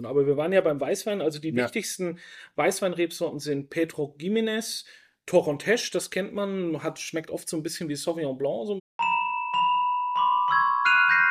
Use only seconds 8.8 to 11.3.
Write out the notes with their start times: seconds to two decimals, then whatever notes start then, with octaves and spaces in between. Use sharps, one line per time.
8.99 A#5 B5 E7
9.54 B5 F7
10.16 B5 C6 D6
10.48 C6 C#6 E6 G#6
10.85 F6 F#6 C7 D#7 F7
11.08 F6 G6 A#6 C7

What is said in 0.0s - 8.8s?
Aber wir waren ja beim Weißwein, also die Ja. wichtigsten Weißweinrebsorten sind Pedro Jiménez, Torontesch, das kennt man, hat, schmeckt oft so ein bisschen wie Sauvignon Blanc, so ein